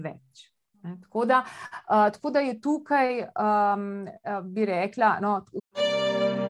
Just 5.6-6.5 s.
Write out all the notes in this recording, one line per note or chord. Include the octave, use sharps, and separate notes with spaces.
C3 G3 A#3 D5